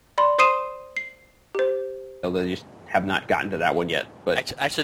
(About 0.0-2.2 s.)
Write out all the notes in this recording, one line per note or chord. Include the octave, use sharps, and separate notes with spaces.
D5 B5 C6
C5 C6 D#6 C7 D#7 E7
C7
G4 C5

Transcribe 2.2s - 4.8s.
although they just have not gotten to that one yet. But Actually, actually